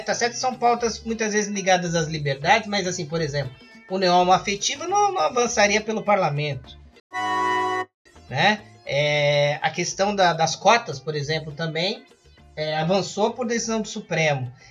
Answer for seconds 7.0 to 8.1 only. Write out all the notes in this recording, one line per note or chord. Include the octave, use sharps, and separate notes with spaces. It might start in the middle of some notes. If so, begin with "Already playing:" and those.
G#2 F#4 B5